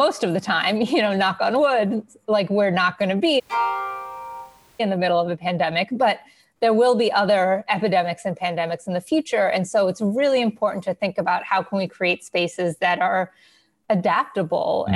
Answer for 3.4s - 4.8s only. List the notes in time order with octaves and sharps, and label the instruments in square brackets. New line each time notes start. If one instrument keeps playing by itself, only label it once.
[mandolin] G4 A#4 C5 F5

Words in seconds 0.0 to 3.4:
most of the time, you know, knock on wood, like we're not going to be